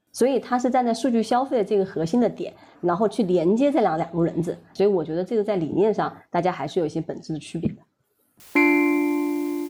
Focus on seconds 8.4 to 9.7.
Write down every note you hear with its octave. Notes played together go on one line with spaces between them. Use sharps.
D4 F4 C7 D7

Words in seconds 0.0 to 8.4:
所以它是站在数据消费的这个核心的点，然后去连接这两两路轮子。所以我觉得这个在理念上，大家还是有一些本质的区别的。